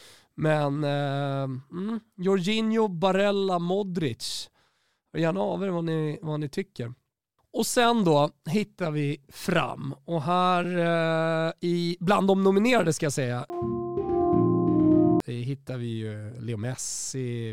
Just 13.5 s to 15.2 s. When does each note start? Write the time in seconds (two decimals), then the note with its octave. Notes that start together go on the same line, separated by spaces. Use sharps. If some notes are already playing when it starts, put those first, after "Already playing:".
Already playing: F4
13.62 C3 G3 A#3
13.97 G4
14.09 F4
14.21 D#4
14.32 A#2 F3 G#3 C4
14.67 D#4
14.80 D#4
14.91 F4
15.03 C3 F3 A#3